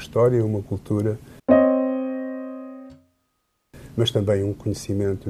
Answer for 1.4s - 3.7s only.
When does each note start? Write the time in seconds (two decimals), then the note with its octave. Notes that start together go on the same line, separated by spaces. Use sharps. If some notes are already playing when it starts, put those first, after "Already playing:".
1.48 C4 C#5 D#5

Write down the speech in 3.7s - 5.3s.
mas também um conhecimento